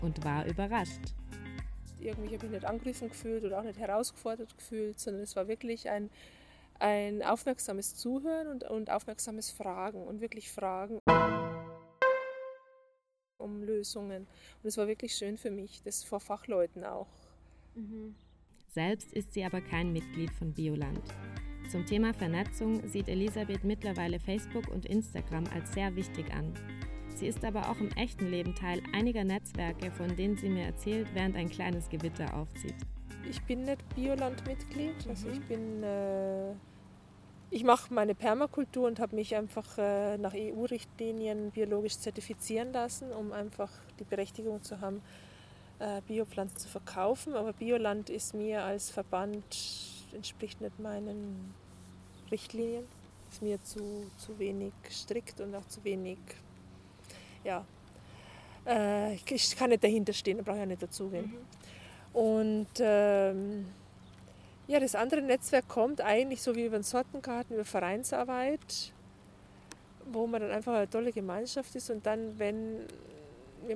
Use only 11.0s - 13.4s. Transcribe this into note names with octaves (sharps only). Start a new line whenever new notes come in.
B1 A2 E3 B4 E5 C6
C5